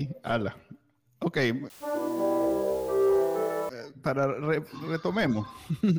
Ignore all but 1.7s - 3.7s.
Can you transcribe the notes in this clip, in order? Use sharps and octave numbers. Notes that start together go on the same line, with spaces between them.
D4
B2 E4
G3
C2
C2
C3 G4
E3
G3 A4
A4